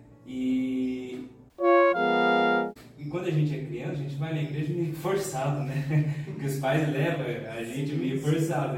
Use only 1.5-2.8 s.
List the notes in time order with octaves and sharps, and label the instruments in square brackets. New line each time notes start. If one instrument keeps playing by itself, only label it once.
[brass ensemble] F4 C#5
F3 G#3 B3 G#4 A#4 F5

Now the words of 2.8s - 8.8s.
e quando a gente é criança, a gente vai na igreja meio forçado, né? Porque os pais levam a gente meio forçado.